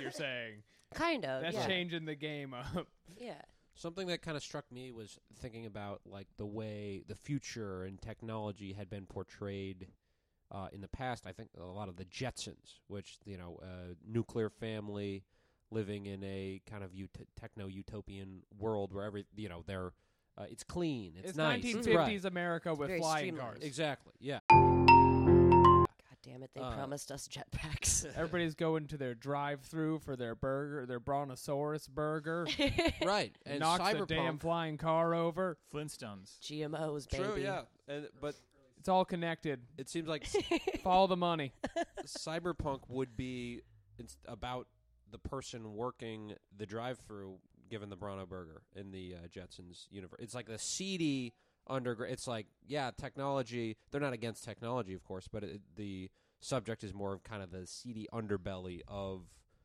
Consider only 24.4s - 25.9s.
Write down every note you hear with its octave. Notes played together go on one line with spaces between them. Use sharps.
F1 F2 C3 F3 A5
A#5
F1 F2 C3 F3
A#5
C6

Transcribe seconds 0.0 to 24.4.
You're saying kind of. that's yeah. changing the game up. Yeah. Something that kind of struck me was thinking about like the way the future and technology had been portrayed uh, in the past. I think a lot of the Jetsons, which you know, uh, nuclear family living in a kind of ut- techno utopian world where every you know they're Uh, it's clean. It's, It's nice. 1950s Right. America with Very flying streamlined. cars. Exactly. Yeah.